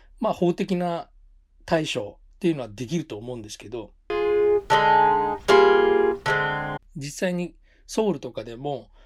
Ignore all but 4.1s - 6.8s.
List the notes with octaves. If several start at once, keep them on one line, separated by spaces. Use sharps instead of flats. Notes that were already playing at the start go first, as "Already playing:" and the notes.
Already playing: G#3 F4 G#4
D3 G#3 D#4 G#4
G3 A#3 F4 G#4
D3 G#3 C4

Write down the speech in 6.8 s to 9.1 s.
実際にソウルとかでも